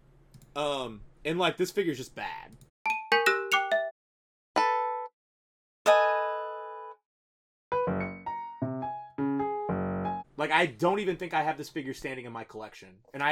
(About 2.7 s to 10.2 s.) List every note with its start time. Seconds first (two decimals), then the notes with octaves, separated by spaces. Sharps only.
2.86 A5 D#7
3.12 A#4 G#5 C#6 G6 B6 D#7
3.26 G4 E6 F#6 A#6 E7
3.52 G5 D6 F#6 C#7 F7
3.72 E5
4.56 A4 B4
5.86 A4 B4 D#5 G#5
7.72 B4
7.87 F#1
8.01 C#7
8.26 A#5
8.62 C3
8.82 G#5
9.18 C#3
9.39 G#4
9.69 F#1
10.05 G#5